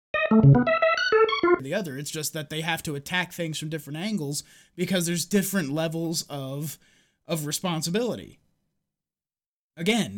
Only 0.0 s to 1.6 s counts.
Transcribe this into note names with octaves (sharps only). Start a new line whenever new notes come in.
D#5
A3
C#3
B3
E5
E5
F#6
A4
C#6
F4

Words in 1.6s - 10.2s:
the other. It's just that they have to attack things from different angles because there's different levels of of responsibility. Again,